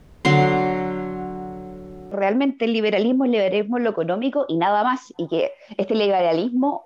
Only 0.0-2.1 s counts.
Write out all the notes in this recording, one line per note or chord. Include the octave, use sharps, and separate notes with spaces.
D3 F#3 C6